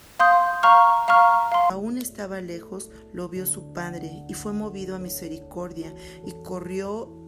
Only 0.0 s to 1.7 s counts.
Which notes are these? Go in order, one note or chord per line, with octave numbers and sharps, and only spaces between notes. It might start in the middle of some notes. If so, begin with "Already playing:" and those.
F5 C6 D#6 G6
F5 A#5 C#6 F6
F5 A#5 C#6 F6
F5 C6